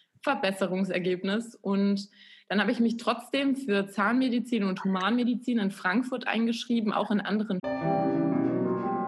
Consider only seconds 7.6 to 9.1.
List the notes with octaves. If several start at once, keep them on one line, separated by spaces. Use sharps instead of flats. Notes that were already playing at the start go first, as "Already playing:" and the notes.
C3 D5
E3 G3
C#3
E3 G3
B2
F#3
A#2
G3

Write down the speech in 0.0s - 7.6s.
Verbesserungsergebnis. Und dann habe ich mich trotzdem für Zahnmedizin und Humanmedizin in Frankfurt eingeschrieben, auch in anderen